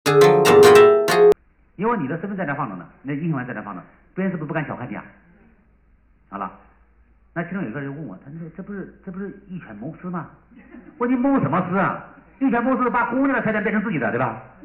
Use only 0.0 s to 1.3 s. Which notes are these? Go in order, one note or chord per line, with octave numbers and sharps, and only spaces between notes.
D3 G#4
F3 F#3
E2 G2 A#2 A5 A#5
A#2 F4 F#4 G#4 G5 B5
E5 G5 A5 A#5
F3 F#4 G#4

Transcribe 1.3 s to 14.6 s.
因为你的身份在那放着呢，那影响力在那放着，别人是不是不敢小看你啊？好了，那其中有一个人问我，他说这不是这不是一犬谋私吗？我你谋什么私啊？一犬谋私把公家的财产变成自己的，对吧？